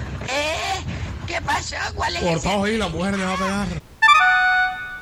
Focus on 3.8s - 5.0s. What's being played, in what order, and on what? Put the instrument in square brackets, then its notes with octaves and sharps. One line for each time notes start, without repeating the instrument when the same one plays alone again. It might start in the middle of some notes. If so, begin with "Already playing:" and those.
[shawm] A5
D6
D#6
F#5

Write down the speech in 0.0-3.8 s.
¿Eh? ¿Qué pasó? ¿Cuál es ese? Cortado ahí, la mujer le va a pegar.